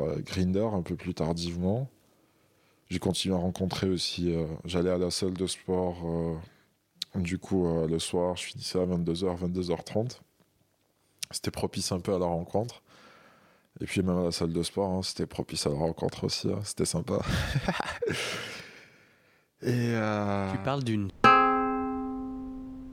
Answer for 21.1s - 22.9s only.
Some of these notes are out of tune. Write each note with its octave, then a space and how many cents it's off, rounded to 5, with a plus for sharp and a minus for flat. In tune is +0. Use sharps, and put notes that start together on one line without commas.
C4 +0 G#4 +0